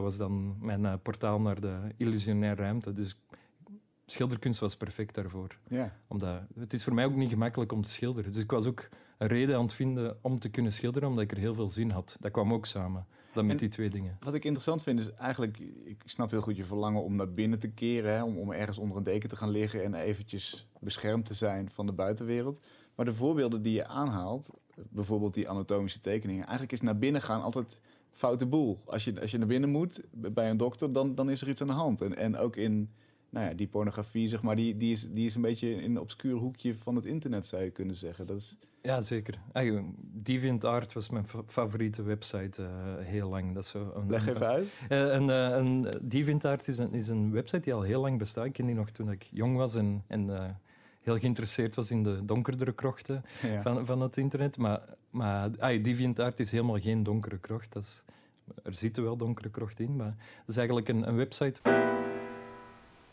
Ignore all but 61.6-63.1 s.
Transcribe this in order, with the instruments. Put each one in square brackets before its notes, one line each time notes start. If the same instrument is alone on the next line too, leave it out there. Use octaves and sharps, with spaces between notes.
[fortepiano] A#2 B3 E4 G4 F#6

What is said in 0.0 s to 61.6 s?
was dan mijn uh, portaal naar de illusionaire ruimte. Dus schilderkunst was perfect daarvoor. Ja. Omdat, het is voor mij ook niet gemakkelijk om te schilderen. Dus ik was ook een reden aan het vinden om te kunnen schilderen, omdat ik er heel veel zin had. Dat kwam ook samen, dan met die twee dingen. Wat ik interessant vind is eigenlijk, ik snap heel goed je verlangen om naar binnen te keren, hè, om, om ergens onder een deken te gaan liggen en eventjes beschermd te zijn van de buitenwereld. Maar de voorbeelden die je aanhaalt, bijvoorbeeld die anatomische tekeningen, eigenlijk is naar binnen gaan altijd foute boel. Als je, als je naar binnen moet bij een dokter, dan, dan is er iets aan de hand. En, en ook in nou ja, die pornografie, zeg maar, die, die, is, die is een beetje in een obscuur hoekje van het internet, zou je kunnen zeggen. Dat is... Ja, zeker. DeviantArt was mijn favoriete website uh, heel lang. Dat is zo een, Leg even uit. Uh, een, uh, een, DeviantArt is een, is een website die al heel lang bestaat. Ik ken die nog toen ik jong was en, en heel geïnteresseerd was in de donkerdere krochten van, van het internet. Maar, maar ah, DeviantArt is helemaal geen donkere krocht. Dat is, er zitten wel donkere krochten in, maar het is eigenlijk een, een website